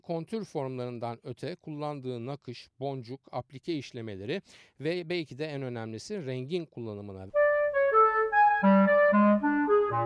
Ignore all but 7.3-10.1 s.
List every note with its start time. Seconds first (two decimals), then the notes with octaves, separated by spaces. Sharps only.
7.34 D5
7.74 C#5
7.92 A4
8.32 G#5
8.49 G#5
8.63 G3
8.86 D5
9.12 G#3
9.43 D4
9.68 G#4
9.90 A#2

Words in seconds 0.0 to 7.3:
kontür formlarından öte kullandığı nakış, boncuk, aplike işlemeleri ve belki de en önemlisi rengin kullanımına